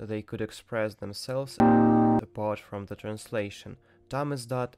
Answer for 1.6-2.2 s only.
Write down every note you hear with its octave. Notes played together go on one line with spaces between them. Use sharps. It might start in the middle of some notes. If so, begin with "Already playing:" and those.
Already playing: A#2 C4 D#4 G4 C5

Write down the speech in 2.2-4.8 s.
apart from the translation Tamizdat